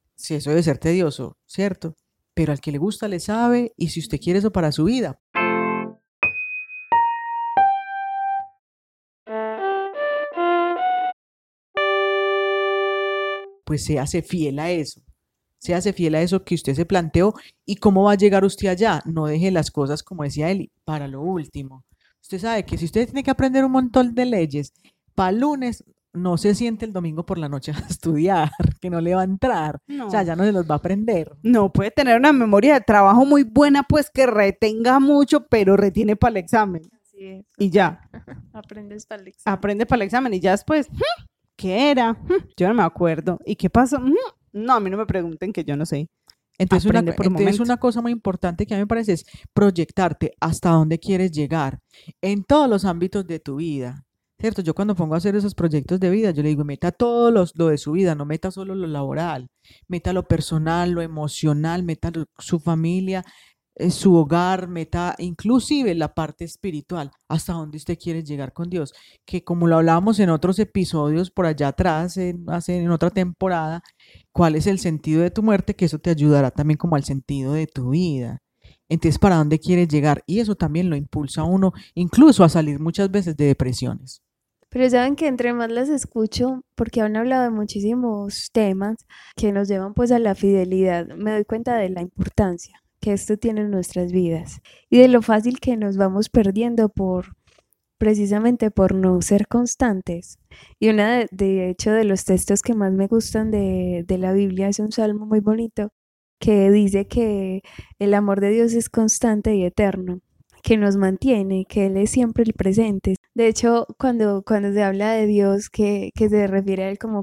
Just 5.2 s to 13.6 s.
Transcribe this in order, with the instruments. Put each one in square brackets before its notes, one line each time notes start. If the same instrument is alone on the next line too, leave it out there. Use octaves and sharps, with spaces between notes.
[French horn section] C3 F3 A3 [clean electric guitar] F4 A4 [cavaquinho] C5
[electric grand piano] D#7
A#5
G5
[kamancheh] A3
G4
D5
F4
F#5
[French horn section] G4 [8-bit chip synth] D5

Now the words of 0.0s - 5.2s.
si eso debe ser tedioso, ¿cierto? Pero al que le gusta le sabe y si usted quiere eso para su vida,